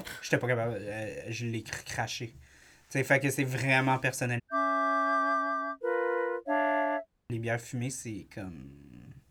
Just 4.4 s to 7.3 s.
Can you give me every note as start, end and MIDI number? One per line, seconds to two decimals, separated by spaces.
4.51 5.70 61
4.51 5.70 76
4.51 5.70 86
4.51 5.70 91
5.81 6.36 65
5.81 6.36 70
5.81 6.36 71
6.46 6.97 62
6.46 6.97 73
6.46 6.97 76
6.46 6.97 77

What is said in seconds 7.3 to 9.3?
Les bières fumées, c'est comme.